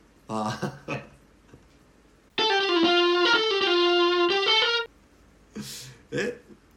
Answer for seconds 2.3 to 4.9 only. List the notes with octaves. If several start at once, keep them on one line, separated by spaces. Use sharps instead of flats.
A4
G4
G4
F4
E4
F4
A#4
A4
G4
G4
F4
G4
A4
A#4